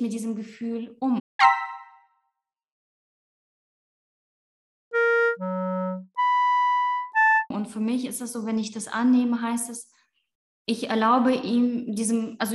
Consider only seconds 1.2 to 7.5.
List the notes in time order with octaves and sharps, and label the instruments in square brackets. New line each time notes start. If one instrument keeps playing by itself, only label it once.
[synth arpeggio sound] G5 A#5 C6 E6 B6
[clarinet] A#4
F#3
B5
A5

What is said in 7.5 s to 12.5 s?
Und für mich ist es so, wenn ich das annehme, heißt es, ich erlaube ihm diesem, also